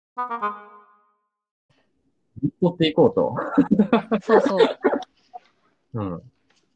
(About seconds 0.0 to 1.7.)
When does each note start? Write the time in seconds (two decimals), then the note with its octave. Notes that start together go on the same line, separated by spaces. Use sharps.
0.18 B3
0.30 A#3
0.42 G#3